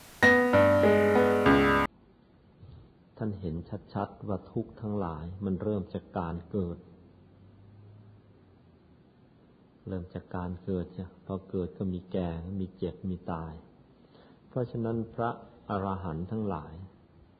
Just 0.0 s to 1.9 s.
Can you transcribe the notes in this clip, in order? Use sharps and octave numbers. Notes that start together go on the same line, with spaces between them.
B3 A#6
G2
G#3
B3
C#2